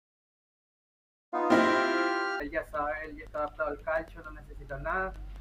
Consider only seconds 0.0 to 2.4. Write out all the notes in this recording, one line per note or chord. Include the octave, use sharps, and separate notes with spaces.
B3 D#4 F4
C4 E4 G4 F6 A#6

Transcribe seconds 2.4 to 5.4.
él ya sabe, él ya está adaptado al calcio, no necesita nada,